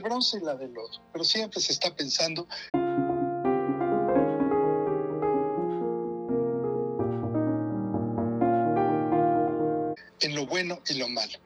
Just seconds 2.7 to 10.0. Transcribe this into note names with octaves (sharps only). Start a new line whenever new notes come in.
C#3 F4 F5
C#3
F4 F5
C#3
C4 G4 G5
C#3
F4 F5
G#3
C5
D#3 C#4 C#5
C#4
G#4
D#3
D#3 G4
D#3
G#4
C#4
F3
A#3
A#3
C3 A#3 A#4
C3
G#4
A#3
A#2 G4
A#2
D#4 D#5
C#4
G3
A#2
A#2
C#4 F4 F5
D#3
G4 G5
D#3
D#3 F4 F5
D#3
F4 F5
D#3